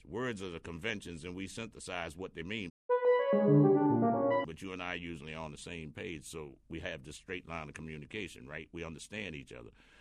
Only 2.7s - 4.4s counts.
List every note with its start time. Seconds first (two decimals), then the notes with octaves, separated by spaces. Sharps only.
2.89 B4
3.05 B5
3.19 C#5
3.33 G#3
3.48 D3
3.63 G4
3.75 D4
3.90 A#2
4.02 A#3
4.14 C#4
4.31 B5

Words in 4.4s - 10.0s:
But you and I are usually on the same page, so we have this straight line of communication, right? We understand each other,